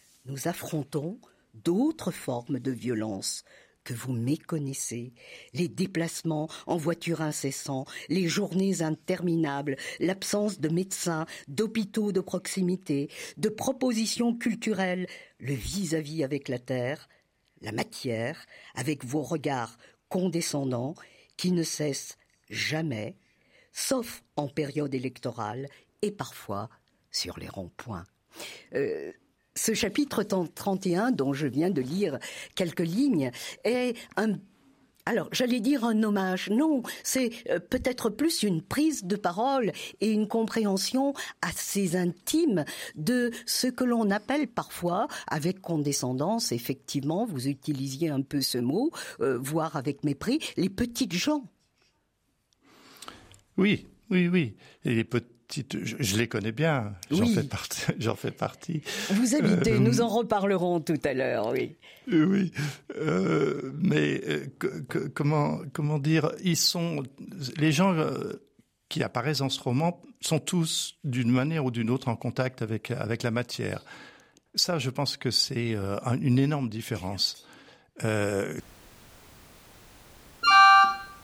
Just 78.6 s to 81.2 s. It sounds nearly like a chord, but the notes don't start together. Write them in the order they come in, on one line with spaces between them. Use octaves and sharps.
F6 D6 G5